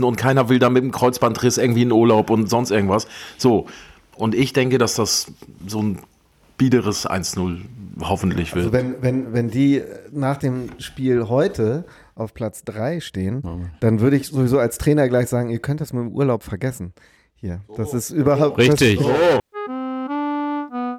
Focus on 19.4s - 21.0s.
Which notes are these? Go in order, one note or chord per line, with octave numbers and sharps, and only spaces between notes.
G#4
C4
D4
B3